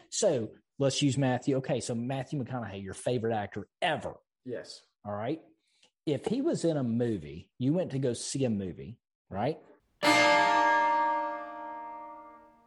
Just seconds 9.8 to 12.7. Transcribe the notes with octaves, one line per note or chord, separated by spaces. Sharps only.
A#3 D4 D#4 D5 F5 A5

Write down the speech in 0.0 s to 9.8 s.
So let's use Matthew. Okay. So Matthew McConaughey, your favorite actor ever. Yes. All right. If he was in a movie, you went to go see a movie, right?